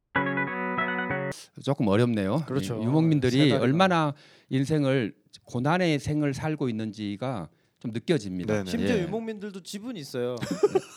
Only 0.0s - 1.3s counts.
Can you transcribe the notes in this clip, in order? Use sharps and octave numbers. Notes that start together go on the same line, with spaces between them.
C#3 F#3 C#4 B4
C#5
B4
F#3 B3 C#5
F#3 B3 E5
F#5
F#5
C#3 F#3 C#4 F#5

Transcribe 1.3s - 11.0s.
조금 어렵네요. 그렇죠. 이 유목민들이. 얼마나 인생을 고난의 생을 살고 있는지가 좀 느껴집니다. 네네. 심지어 예. 유목민들도 집은 있어요.